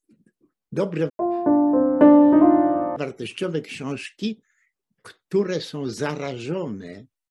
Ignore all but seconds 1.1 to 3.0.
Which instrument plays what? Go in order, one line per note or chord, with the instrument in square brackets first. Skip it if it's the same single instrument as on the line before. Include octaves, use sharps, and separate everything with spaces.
[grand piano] F4
D4
C4
D4
D#4
F4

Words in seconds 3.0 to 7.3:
wartościowe książki, które są zarażone